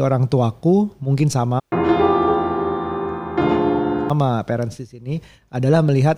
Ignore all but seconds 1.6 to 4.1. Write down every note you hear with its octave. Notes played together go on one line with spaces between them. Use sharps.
F1 E2 E3 F4
F4
G4
G4
E1 D2 D3 F3 F4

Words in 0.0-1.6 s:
orang tuaku mungkin sama